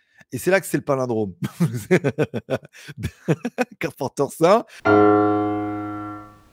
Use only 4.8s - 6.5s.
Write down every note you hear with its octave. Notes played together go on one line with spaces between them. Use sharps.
G#2 E4 F6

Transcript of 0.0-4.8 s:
Et c'est là que c'est le palindrome. porteur sain